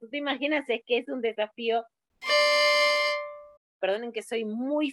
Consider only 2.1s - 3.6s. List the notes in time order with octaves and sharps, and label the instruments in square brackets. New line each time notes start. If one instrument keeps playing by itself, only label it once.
[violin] D5 C6